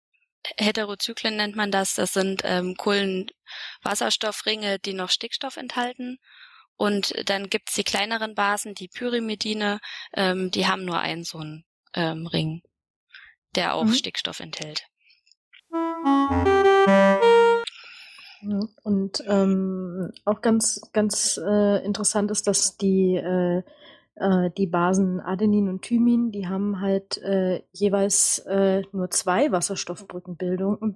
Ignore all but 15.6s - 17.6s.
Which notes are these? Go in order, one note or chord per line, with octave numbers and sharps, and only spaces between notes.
E4
C#4
F2
G4
G4
G3
A#4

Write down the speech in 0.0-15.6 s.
Heterozyklen nennt man das. Das sind ähm, Kohlenwasserstoffringe, die noch Stickstoff enthalten. Und dann gibt's die kleineren Basen, die Pyrimidine, ähm, die haben nur einen so einen ähm, Ring, der auch mhm. Stickstoff enthält.